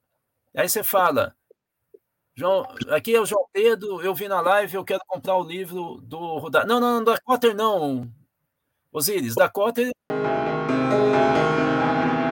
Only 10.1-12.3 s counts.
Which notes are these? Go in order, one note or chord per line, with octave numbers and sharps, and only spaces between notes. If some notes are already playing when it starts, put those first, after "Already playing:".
Already playing: C3 D#3 G#3
D2
D#3
C3
G#3
D2
D#3
C3
E2
E2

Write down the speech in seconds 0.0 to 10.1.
Aí você fala, João, aqui é o João Pedro, eu vi na live, eu quero comprar o livro do Rudá. Não, não, não, da Cotter não, Osiris, da Cotter